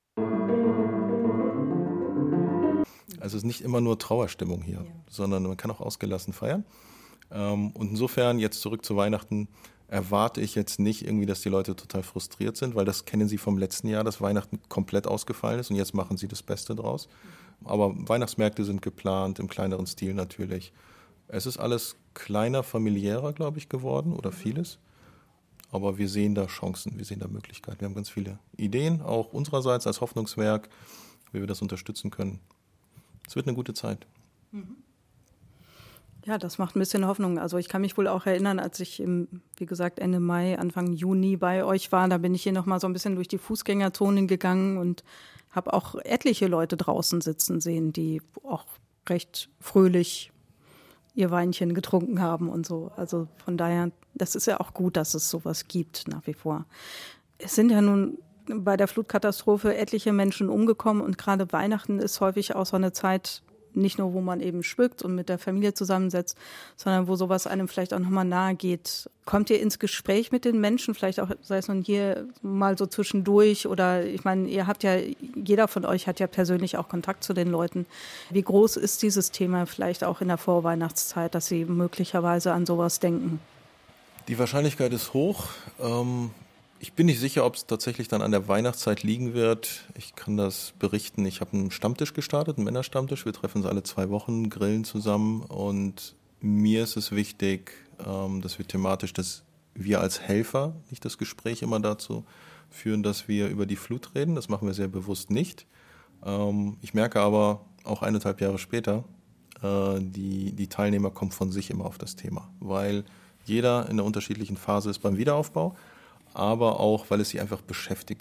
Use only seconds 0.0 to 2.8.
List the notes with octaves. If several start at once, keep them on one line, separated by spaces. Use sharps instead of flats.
A2
G3
A#3
A2
A2
G3
A#3
A2
C4
D3
F3
G2
C4
D3
F3
G2
D#4